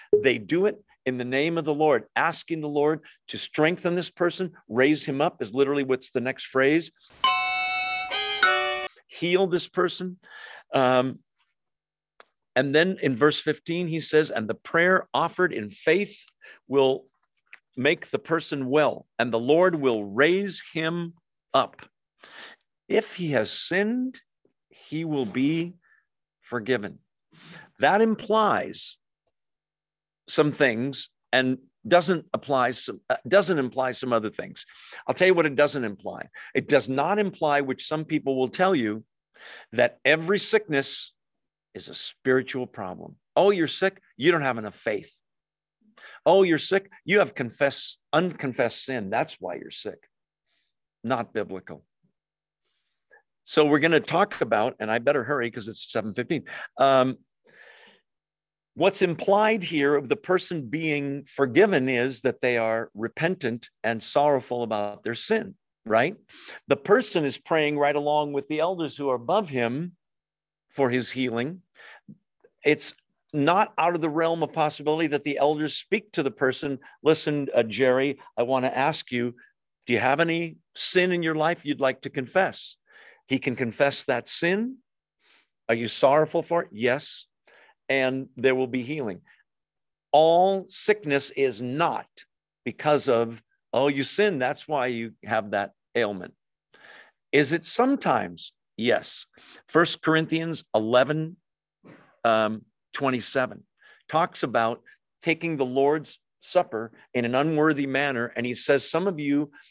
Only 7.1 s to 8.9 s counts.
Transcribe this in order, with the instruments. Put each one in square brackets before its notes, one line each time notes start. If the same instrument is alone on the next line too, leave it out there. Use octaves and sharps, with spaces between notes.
[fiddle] F#5 E6 [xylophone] C6
[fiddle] G#4 G5
[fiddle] F#4 D5 [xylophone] E6 F#6